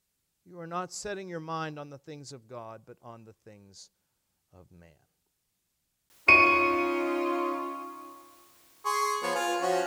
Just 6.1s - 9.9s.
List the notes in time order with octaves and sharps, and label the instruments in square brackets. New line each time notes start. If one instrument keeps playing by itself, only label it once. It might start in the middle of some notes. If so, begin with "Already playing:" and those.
[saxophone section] C#4 D#4 F4 [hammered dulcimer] C#6 [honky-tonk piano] C#7 D#7
[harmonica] G#4 C6 C#6
F3 B3 C#5
F4 G#5
F3 C#4 F#4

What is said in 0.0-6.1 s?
You are not setting your mind on the things of God, but on the things of man.